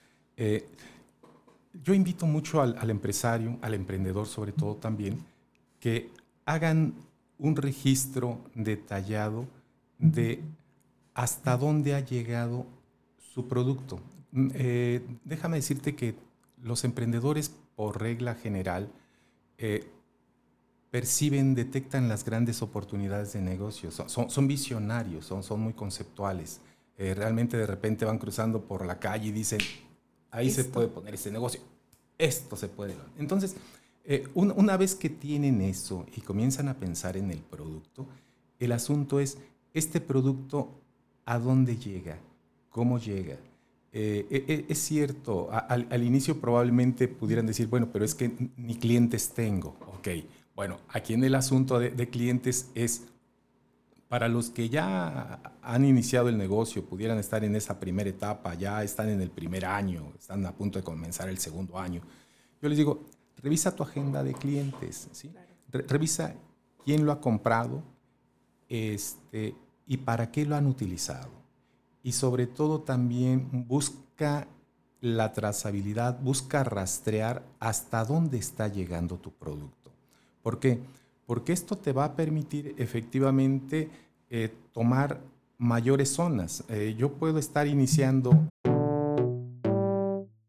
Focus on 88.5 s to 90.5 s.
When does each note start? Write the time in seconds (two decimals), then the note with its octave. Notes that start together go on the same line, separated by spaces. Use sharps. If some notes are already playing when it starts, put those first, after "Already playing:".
88.65 A1 B2 D3
89.18 B2
89.65 A2 G3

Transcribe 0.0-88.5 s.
Eh, yo invito mucho al, empresario, al emprendedor sobre todo también, que hagan un registro detallado de hasta dónde ha llegado su producto. Mm, eh, déjame decirte que los emprendedores, por regla general, eh, perciben, detectan las grandes oportunidades de negocio, son, son, visionarios, son, son muy conceptuales. Eh, realmente de repente van cruzando por la calle y dicen, ahí se puede poner ese negocio, esto se puede. Entonces, eh, una vez que tienen eso y comienzan a pensar en el producto, el asunto es, este producto, ¿a dónde llega? ¿Cómo llega? Eh, e, e, es cierto, al, al, inicio probablemente pudieran decir, bueno, pero es que ni clientes tengo, ok bueno, aquí en el asunto de, clientes es para los que ya han iniciado el negocio, pudieran estar en esa primera etapa, ya están en el primer año, están a punto de comenzar el segundo año. Yo les digo, revisa tu agenda de clientes, ¿sí? revisa quién lo ha comprado este, y para qué lo han utilizado. Y sobre todo también busca la trazabilidad, busca rastrear hasta dónde está llegando tu producto. ¿Por qué? Porque esto te va a permitir efectivamente eh, tomar mayores zonas. Eh, yo puedo estar iniciando